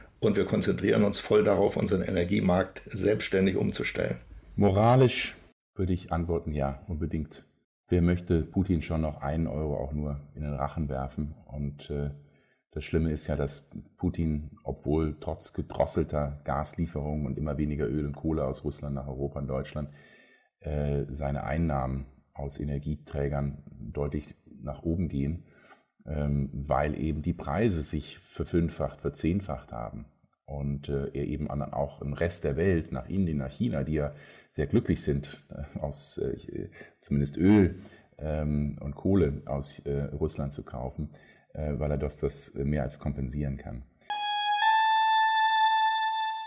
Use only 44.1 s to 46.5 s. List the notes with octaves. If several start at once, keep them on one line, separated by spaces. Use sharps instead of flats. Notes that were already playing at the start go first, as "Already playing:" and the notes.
Already playing: G#5
A5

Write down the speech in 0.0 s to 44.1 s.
und wir konzentrieren uns voll darauf, unseren Energiemarkt selbstständig umzustellen. Moralisch würde ich antworten, ja, unbedingt. Wer möchte Putin schon noch einen Euro auch nur in den Rachen werfen und äh, das Schlimme ist ja, dass Putin, obwohl trotz gedrosselter Gaslieferungen und immer weniger Öl und Kohle aus Russland nach Europa und Deutschland, äh, seine Einnahmen aus Energieträgern deutlich nach oben gehen, ähm, weil eben die Preise sich verfünffacht, verzehnfacht haben. Und äh, er eben auch im Rest der Welt, nach Indien, nach China, die ja sehr glücklich sind, äh, aus äh, zumindest Öl ähm, und Kohle aus äh, Russland zu kaufen, äh, weil er das, das mehr als kompensieren kann.